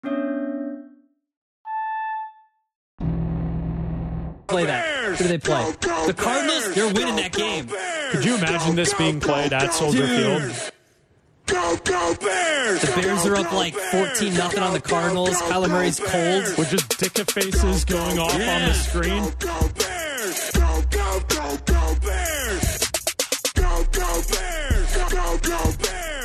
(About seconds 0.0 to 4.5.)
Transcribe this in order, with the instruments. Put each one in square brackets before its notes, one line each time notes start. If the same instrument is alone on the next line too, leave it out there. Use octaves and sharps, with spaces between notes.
[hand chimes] B3 C#4 D4 C#5 E5
[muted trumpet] A5
[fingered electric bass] D#1 B1 C#3 E3